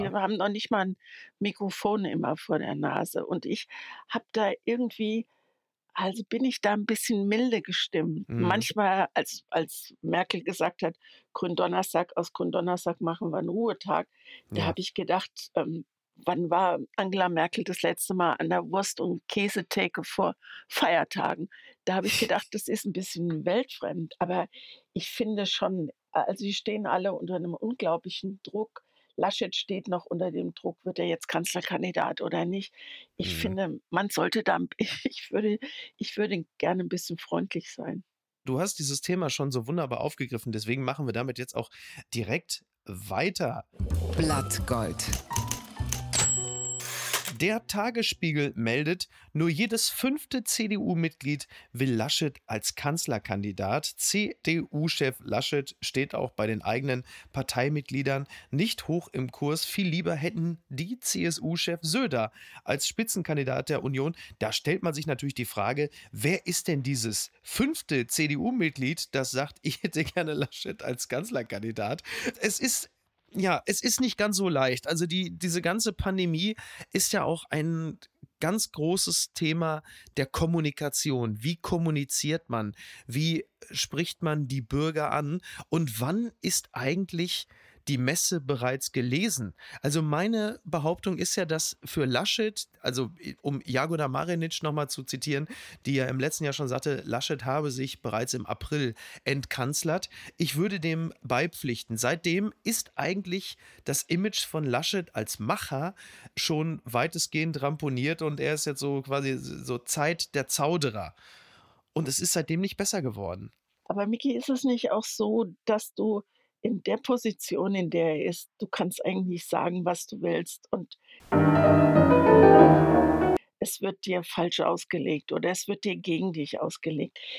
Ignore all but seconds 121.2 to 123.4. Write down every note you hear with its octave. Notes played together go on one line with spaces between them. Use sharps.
G2 D#3
E5
G2 D#3 D#5
F#2 E3 D#5
B4
F#2 E3 A4
G4
D#4
D#2 D#3 E4
D#2 D#3
F#4